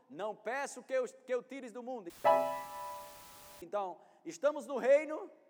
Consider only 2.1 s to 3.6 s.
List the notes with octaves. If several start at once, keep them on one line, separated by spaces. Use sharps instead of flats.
D5 E5 G#5 B5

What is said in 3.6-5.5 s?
Então, estamos no reino,